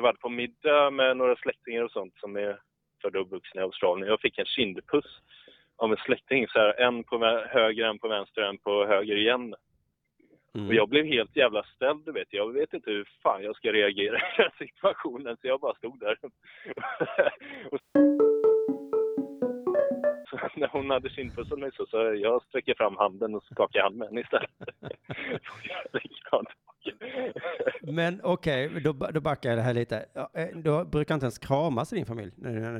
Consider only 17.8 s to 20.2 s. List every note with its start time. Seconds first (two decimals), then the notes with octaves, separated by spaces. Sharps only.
17.95 D4 C#5
18.20 A4
18.44 A4
18.68 C#4
18.93 A4
19.18 C#4
19.42 B3 B4
19.67 F#4
19.75 D5
19.79 C#5
19.91 B3
20.04 D5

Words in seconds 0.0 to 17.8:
varit på middag med några släktingar och sånt som är födda och uppvuxna i Australien. Jag fick en kindpuss av en släkting, så här, en på höger, en på vänster, en på höger igen. Mm. Och jag blev helt jävla ställd, du vet. Jag vet inte hur fan jag ska reagera i den situationen, så jag bara stod där. och